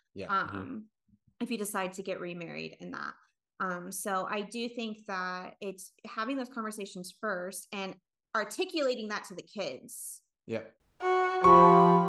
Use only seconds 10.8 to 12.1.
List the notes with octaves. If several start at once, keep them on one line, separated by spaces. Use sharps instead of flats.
F#4
F3 G4 B5 C#6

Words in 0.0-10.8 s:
yeah um if you decide to get remarried in that um so i do think that it's having those conversations first and articulating that to the kids Yeah.